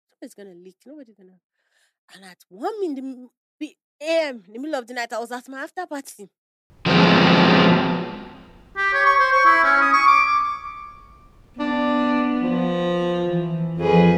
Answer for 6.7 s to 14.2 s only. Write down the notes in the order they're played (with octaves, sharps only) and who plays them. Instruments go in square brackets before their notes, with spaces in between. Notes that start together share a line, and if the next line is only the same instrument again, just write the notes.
[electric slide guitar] F3 F#3 G#3 B3 C4
[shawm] G4
C#5
C#6
C5
C#6
E4
C#4
D#6
C#6
D6
[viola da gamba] B3 [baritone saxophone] D4
[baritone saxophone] F3
[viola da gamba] E3
[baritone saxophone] F2 [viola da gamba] F3 G#4 B4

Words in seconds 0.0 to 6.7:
nobody's gonna leak. Nobody's gonna and at one in the AM, in the middle of the night, I was at my after party.